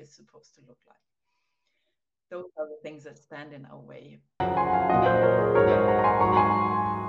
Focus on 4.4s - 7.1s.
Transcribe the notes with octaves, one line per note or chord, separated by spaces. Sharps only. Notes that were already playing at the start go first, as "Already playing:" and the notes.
Already playing: F#2 C#3 F3 F#5 A#5
G#5 C6
F#5
F5 G#5
A#2 F#3 D#5 F#5
C5 D#5
A#4 C#5
G#4 C5
G#2 F#3 A#4 C#5
C5 D#5
F#5 A#5
A#5
G#5 C6
G#2 F#3 A#5 C#6
G#5 C6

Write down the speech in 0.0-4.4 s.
is supposed to look like those are the things that stand in our way.